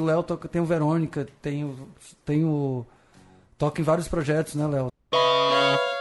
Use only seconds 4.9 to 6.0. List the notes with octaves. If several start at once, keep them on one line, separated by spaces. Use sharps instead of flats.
C#3 B4 D#5 E5 B5
C#5 F5